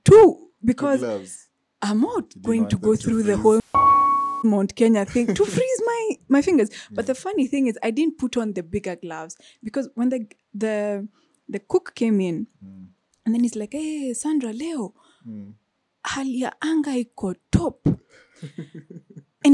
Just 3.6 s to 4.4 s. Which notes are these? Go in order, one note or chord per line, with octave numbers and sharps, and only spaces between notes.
C#6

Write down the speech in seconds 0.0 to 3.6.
Two because gloves. I'm not going to go through the whole